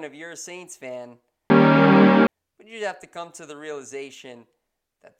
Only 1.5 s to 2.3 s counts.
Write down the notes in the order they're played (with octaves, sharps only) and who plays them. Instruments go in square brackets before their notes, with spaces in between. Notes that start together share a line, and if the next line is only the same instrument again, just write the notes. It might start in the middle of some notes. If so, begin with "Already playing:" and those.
Already playing: [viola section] D#3 G3 A#3 C#4